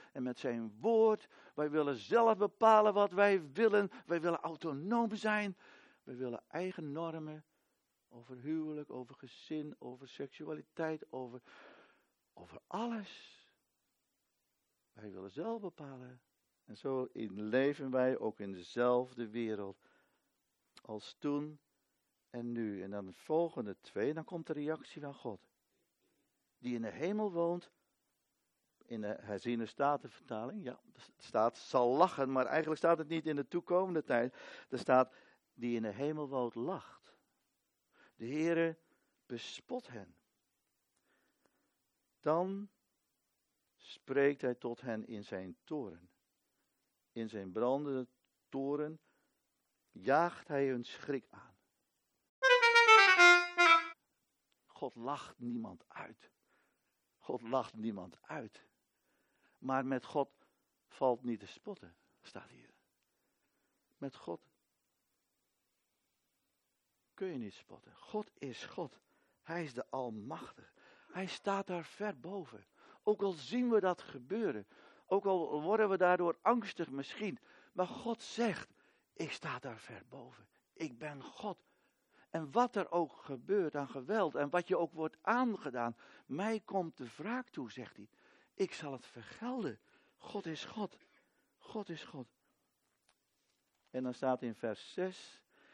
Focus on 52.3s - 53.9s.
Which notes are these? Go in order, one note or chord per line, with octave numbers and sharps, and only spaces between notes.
C5
B4
A#4
A#4
A4
G4
F#4
F4
F4
E4